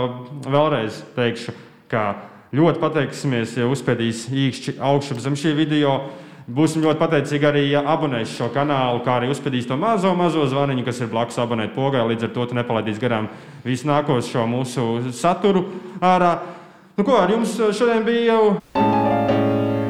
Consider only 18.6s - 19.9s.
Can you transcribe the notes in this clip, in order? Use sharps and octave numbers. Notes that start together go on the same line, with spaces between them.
A2 G#3 C#4 A5
G#5
D5
F5
A2 G#3 C#4 D5